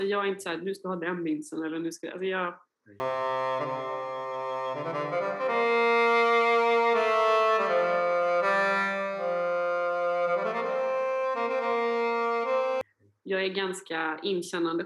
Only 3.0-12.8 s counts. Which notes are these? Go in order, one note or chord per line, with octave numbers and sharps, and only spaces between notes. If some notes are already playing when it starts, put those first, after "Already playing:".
Already playing: C3
D3
C3
D3
E3
D3
F3
G3
C4
A#3
A3
G3
F3
G3
F3
F3
G3
A3
A#3
C4
A#3
C4
A#3
C4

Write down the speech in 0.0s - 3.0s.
jag är inte såhär, nu ska jag ha den linsen eller nu ska jag... Alltså jag,